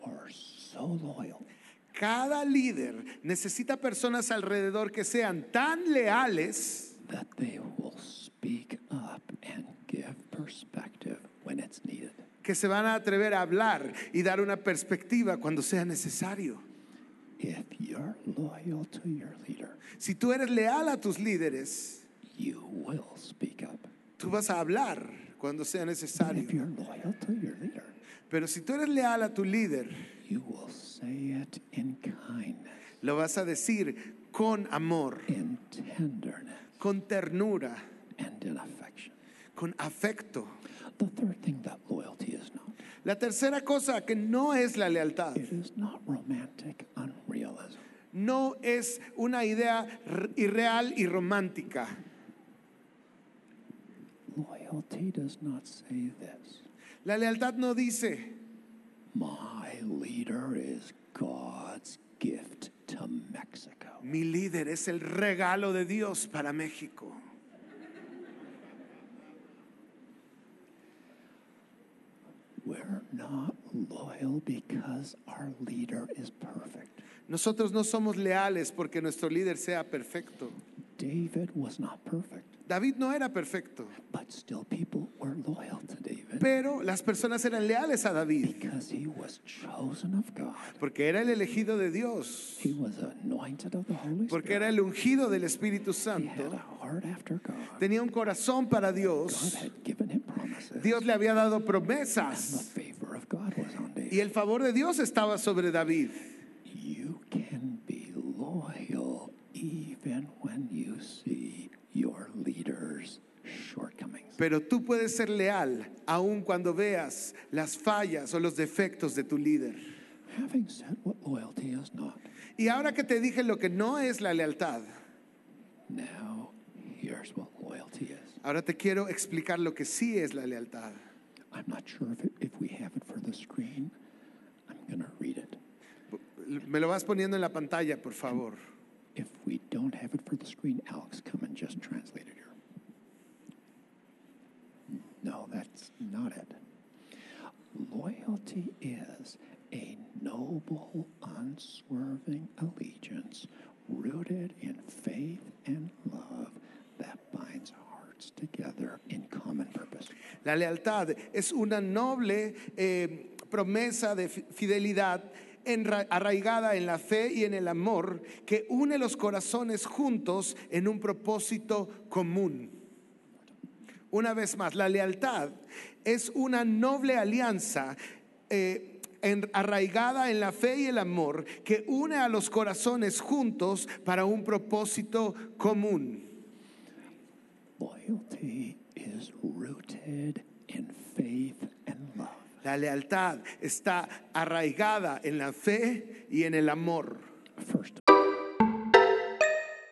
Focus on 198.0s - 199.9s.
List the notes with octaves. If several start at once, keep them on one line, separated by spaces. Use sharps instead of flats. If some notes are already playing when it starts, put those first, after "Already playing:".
D#4 G4 B4 D5 B5 D6
A3
G4 A4 B4 F5 A#5 E6
D#5 A6 A#6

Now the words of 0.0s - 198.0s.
are so loyal Cada líder necesita personas alrededor que sean tan leales that they will speak up and give perspective when it's needed. que se van a atrever a hablar y dar una perspectiva cuando sea necesario. If you're loyal to your leader, Si tú eres leal a tus líderes, you will speak up. tú vas a hablar cuando sea But if necesario. you're loyal to your leader, Pero si tú eres leal a tu líder, you will say it in kindness, lo vas a decir con amor, in tenderness, con ternura, and in affection. con afecto. The third thing that loyalty is not, La tercera cosa que no es la lealtad, it is not romantic unrealism. no es una idea irreal y romántica. Loyalty does not say this. La lealtad no dice, My leader is God's gift to Mexico. mi líder es el regalo de Dios para México. We're not loyal because our leader is perfect. Nosotros no somos leales porque nuestro líder sea perfecto. David was not perfect, David no era perfecto, but still people were loyal to David pero las personas eran leales a David because he was chosen of God. porque era el elegido de Dios, He was anointed of the Holy porque era el ungido del Espíritu He had a Santo. heart after God. Tenía un corazón para God Dios. had given him promises. Dios le había dado the promesas favor of God was on David. y el favor de Dios estaba sobre David. You can be loyal even when you see your leader's shortcomings. Pero tú puedes ser leal aun cuando veas las fallas o los defectos de tu líder. Having said what loyalty is not, Y ahora que te dije lo que no es la lealtad, now here's what loyalty is. ahora te quiero explicar lo que sí es la lealtad. I'm not sure if, it, if we have it for the screen. I'm going to read it. Me lo vas poniendo en la pantalla, por favor. If we don't have it for the screen, Alex, come and just translate it here. No, that's not it. Loyalty is a noble, unswerving allegiance rooted in faith and love that binds hearts together in common purpose. La lealtad es una noble eh, promesa de fidelidad arraigada en la fe y en el amor que une los corazones juntos en un propósito común. Una vez más, la lealtad es una noble alianza eh, en- arraigada en la fe y el amor que une a los corazones juntos para un propósito común. Loyalty is rooted in faith and love. La lealtad está arraigada en la fe y en el amor. First